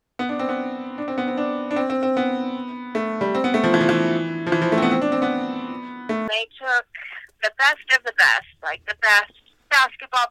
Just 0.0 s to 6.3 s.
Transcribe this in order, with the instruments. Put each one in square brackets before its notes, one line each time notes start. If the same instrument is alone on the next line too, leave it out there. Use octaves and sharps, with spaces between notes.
[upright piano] B3
D4
C4
B3
D4
C4
B3
C4
D4
D4
C4
C4
C4
B3
A3
G3
C4
B3
A3
F3
E3
F3
E3
F3
E3
F3
A3
C4
B3
C4
D4
C4
B3
A3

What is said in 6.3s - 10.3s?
they took the best of the best, like the best basketball